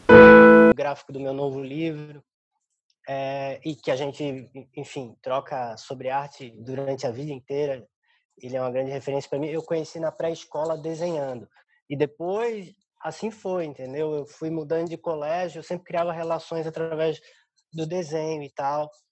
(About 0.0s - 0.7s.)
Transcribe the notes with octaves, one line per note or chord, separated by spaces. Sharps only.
E3 A3 E4 B4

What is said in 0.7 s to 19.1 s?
gráfico do meu novo livro. É, e que a gente, enfim, troca sobre arte durante a vida inteira ele é uma grande referência para mim. Eu conheci na pré-escola desenhando. E depois, assim foi, entendeu? Eu fui mudando de colégio, eu sempre criava relações através do desenho e tal.